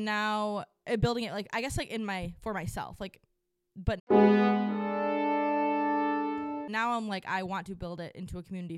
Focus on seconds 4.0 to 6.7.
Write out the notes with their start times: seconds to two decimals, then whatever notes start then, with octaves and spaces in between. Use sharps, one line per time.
4.10 G#3 B3
4.68 D4 A4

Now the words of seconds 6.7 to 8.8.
now I'm like I want to build it into a community